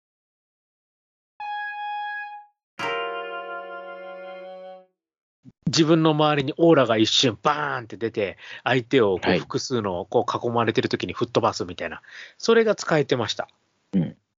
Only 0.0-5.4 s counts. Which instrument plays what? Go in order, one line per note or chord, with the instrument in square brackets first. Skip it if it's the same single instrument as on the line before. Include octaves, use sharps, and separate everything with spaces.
[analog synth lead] G#5
[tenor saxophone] F#3 [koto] E4 G4 A#4 [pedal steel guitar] F4